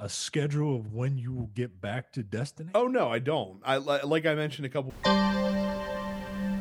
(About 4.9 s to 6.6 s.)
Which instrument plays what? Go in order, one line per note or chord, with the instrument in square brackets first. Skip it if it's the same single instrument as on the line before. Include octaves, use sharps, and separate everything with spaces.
[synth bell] G3 C5 D5 A5 C6 A#6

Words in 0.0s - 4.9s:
a schedule of when you will get back to Destiny? Oh no, I don't. I like I mentioned a couple